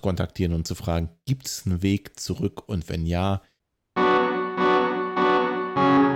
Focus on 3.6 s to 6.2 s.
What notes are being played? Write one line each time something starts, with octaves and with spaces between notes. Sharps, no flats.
F#3 B3 D4 F#4
F#3 B3 D4 F#4
F#3 B3 D4 F#4
C#3 F#3 C#4 G#4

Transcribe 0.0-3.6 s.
kontaktieren und zu fragen, gibt es einen Weg zurück und wenn ja,